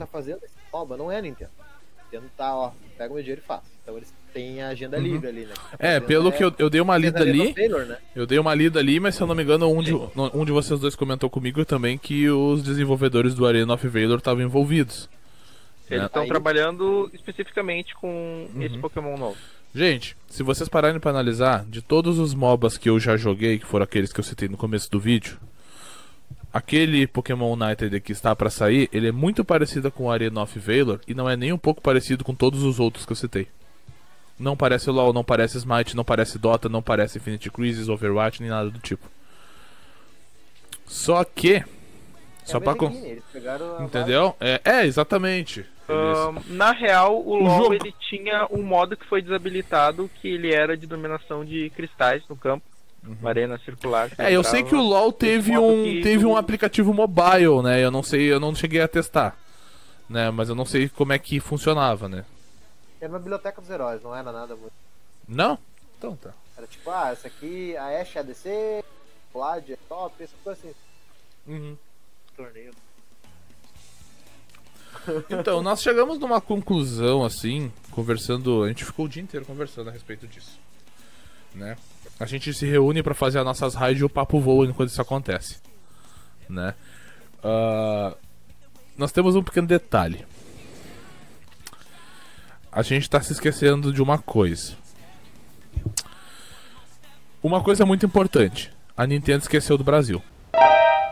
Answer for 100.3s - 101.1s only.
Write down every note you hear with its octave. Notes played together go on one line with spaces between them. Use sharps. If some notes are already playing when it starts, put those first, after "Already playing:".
D#5 E5 G5 A#5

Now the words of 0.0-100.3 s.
tá fazendo esse MOBA não é a Nintendo. Nintendo tá, ó, pega o meu dinheiro e faz. Então eles têm a agenda Uhum. livre ali, né? Tá É, pelo que eu, eu dei uma lida ali. Taylor, né? Eu dei uma lida ali, mas se eu não me engano, um de, um de vocês dois comentou comigo também que os desenvolvedores do Arena of Valor estavam envolvidos. Eles É. estão trabalhando especificamente com esse Uhum. Pokémon novo. Gente, se vocês pararem pra analisar, de todos os MOBAs que eu já joguei, que foram aqueles que eu citei no começo do vídeo, aquele Pokémon United que está pra sair, ele é muito parecido com o Arena of Valor e não é nem um pouco parecido com todos os outros que eu citei. Não parece LoL, não parece Smite, não parece Dota, não parece Infinity Crisis, Overwatch, nem nada do tipo. Só que. Só é pra. a con- Medellín, Eles pegaram a Entendeu? É, é, exatamente. Ahn, na real, o, O LoL jogo- ele tinha um modo que foi desabilitado, que ele era de dominação de cristais no campo, uma arena circular. Uhum. É, eu sei que o. LoL teve um, que teve um aplicativo mobile, né? Eu não sei, eu não cheguei a testar. Né, mas eu não sei como é que funcionava, né? Era uma biblioteca dos heróis, não era nada muito. Não? Então tá. Era tipo, ah, essa aqui, a Ashe é ADC, Vlad é top, essas coisas assim. Uhum. Torneio. Então, nós chegamos numa conclusão assim, conversando, a gente ficou o dia inteiro conversando a respeito disso. Né? A gente se reúne pra fazer as nossas raids e o papo voa enquanto isso acontece. Né? Ah, nós temos um pequeno detalhe. A gente tá se esquecendo de uma coisa. Uma coisa muito importante. A Nintendo esqueceu do Brasil.